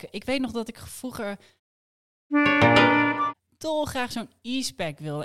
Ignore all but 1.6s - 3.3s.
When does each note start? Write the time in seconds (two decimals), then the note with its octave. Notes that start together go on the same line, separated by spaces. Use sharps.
2.32 D4
2.46 C#5
2.61 A#2
2.76 A#4 B4 D#5
3.18 D6